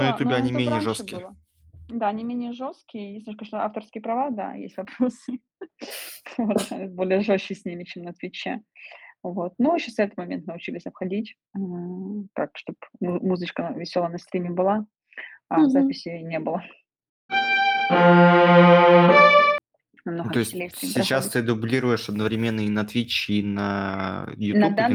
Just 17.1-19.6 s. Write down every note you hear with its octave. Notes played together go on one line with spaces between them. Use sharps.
G5
F3
D5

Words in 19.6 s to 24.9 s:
намного То есть сейчас ты дублируешь одновременно и на Twitch, и на YouTube, на или